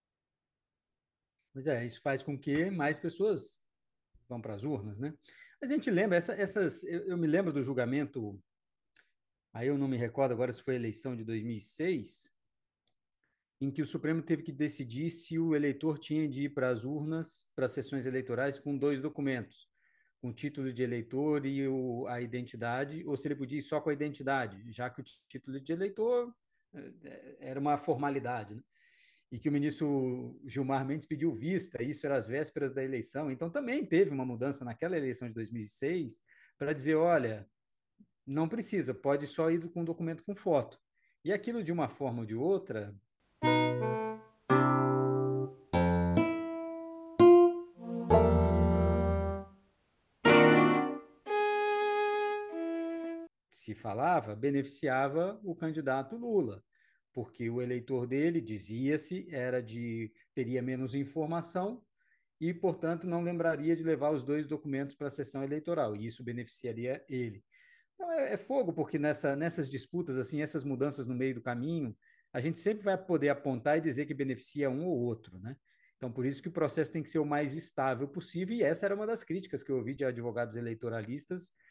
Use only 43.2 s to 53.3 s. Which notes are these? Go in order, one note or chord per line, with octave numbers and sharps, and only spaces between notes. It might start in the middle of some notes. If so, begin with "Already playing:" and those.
B2 D#4 B4
A3
C3 D4 E4
F2
E4
F4
F3 A#3
E2 G3 A4 A#4 E5
A#2 D#3 C4 D4 F#4 A#4 D5
G#4
E4